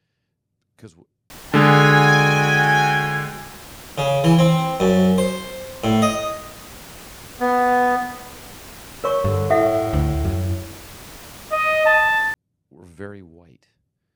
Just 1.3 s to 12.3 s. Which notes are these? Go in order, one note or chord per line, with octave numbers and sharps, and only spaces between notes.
D3 G#3 F#4 G5 G#5
C#3
E3
C4
F#2
C5
A2
D#5
B3
A#4 C#5 C#6
G2 D3
A2 A4 E5 F#5
D2
F#2
D#5
A5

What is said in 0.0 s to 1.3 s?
Because